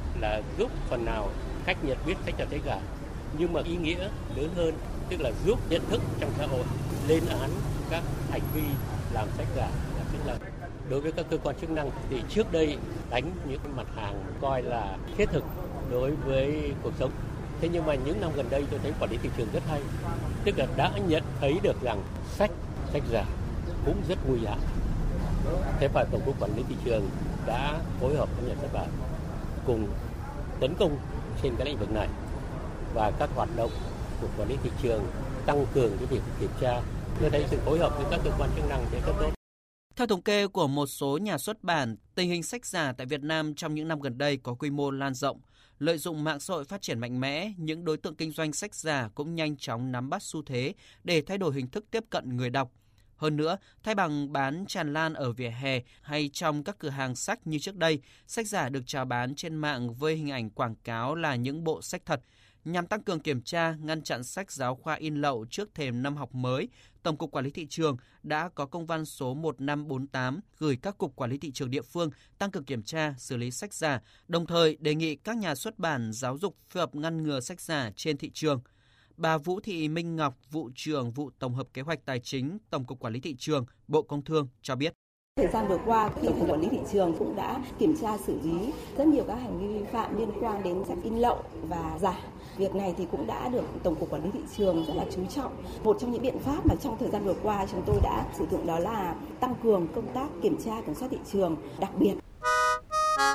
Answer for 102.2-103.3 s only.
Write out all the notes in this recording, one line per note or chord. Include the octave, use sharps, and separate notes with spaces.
B4 D#5
D#5
C#4 G#4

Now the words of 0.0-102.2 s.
là giúp phần nào khách nhận biết sách thật sách giả nhưng mà ý nghĩa lớn hơn tức là giúp nhận thức trong xã hội lên án các hành vi làm sách giả tức là đối với các cơ quan chức năng thì trước đây đánh những mặt hàng coi là thiết thực đối với cuộc sống. Thế nhưng mà những năm gần đây tôi thấy quản lý thị trường rất hay. Tức là đã nhận thấy được rằng sách sách giả cũng rất nguy hại. Thế phải tổng cục quản lý thị trường đã phối hợp với nhà xuất bản cùng tấn công trên cái lĩnh vực này. Và các hoạt động của quản lý thị trường tăng cường cái việc kiểm tra tôi thấy sự phối hợp với các cơ quan chức năng sẽ rất tốt theo thống kê của một số nhà xuất bản, tình hình sách giả tại Việt Nam trong những năm gần đây có quy mô lan rộng. Lợi dụng mạng xã hội phát triển mạnh mẽ, những đối tượng kinh doanh sách giả cũng nhanh chóng nắm bắt xu thế để thay đổi hình thức tiếp cận người đọc. Hơn nữa, thay bằng bán tràn lan ở vỉa hè hay trong các cửa hàng sách như trước đây, sách giả được chào bán trên mạng với hình ảnh quảng cáo là những bộ sách thật. Nhằm tăng cường kiểm tra, ngăn chặn sách giáo khoa in lậu trước thềm năm học mới, Tổng cục Quản lý thị trường đã có công văn số 1548 gửi các cục quản lý thị trường địa phương tăng cường kiểm tra, xử lý sách giả, đồng thời đề nghị các nhà xuất bản giáo dục phối hợp ngăn ngừa sách giả trên thị trường. Bà Vũ Thị Minh Ngọc, vụ trưởng vụ tổng hợp kế hoạch tài chính, Tổng cục Quản lý thị trường, Bộ Công Thương cho biết. Thời gian vừa qua, thì cục Quản lý thị trường cũng đã kiểm tra xử lý rất nhiều các hành vi vi phạm liên quan đến sách in lậu và giả. Việc này thì cũng đã được Tổng cục Quản lý thị trường rất là chú trọng. Một trong những biện pháp mà trong thời gian vừa qua chúng tôi đã sử dụng đó là tăng cường công tác kiểm tra kiểm soát thị trường, đặc biệt